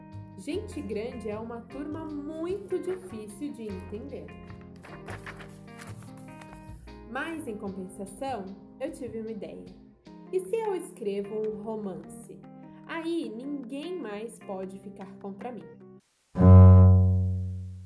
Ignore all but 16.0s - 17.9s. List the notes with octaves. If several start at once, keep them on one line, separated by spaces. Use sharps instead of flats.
F#2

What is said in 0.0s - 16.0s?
Gente grande é uma turma muito difícil de entender. Mas, em compensação, eu tive uma ideia. E se eu escrevo um romance? Aí ninguém mais pode ficar contra mim